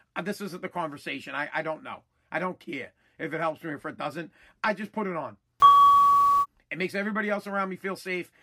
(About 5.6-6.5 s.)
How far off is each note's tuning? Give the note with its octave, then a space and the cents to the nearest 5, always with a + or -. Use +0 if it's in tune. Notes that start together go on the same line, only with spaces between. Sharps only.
C#6 +35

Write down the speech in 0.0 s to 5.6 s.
Uh, this isn't the conversation. I, I don't know. I don't care if it helps me, if it doesn't. I just put it on.